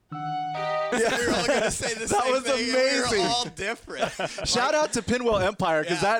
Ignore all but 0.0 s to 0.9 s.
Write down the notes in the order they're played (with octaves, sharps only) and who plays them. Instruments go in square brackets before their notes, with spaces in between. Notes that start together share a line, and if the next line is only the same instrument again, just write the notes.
[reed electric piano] D#3 D4 E6 [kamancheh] F#5
[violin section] G4 [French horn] D#5 [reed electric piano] A#5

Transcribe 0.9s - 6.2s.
We were all gonna say the That same was thing. and amazing. We were all different. Shout out to Pinwheel Empire because Yeah.